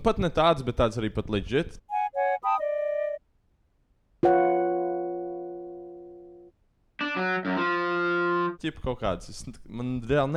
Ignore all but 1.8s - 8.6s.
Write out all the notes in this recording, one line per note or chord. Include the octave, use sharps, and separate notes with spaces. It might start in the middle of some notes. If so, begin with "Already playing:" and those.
F#5 G#5
C#5 F#5 G#5
G5 A5 B5 D#6
D5 D#5
F4 B4 C#5 F#5
D4
F#3
F#2
F3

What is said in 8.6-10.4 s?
tipa, kaut kādas. Es, man reāli